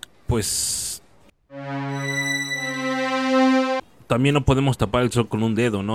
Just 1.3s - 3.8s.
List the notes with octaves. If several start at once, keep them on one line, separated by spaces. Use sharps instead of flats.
C#3
B6
C4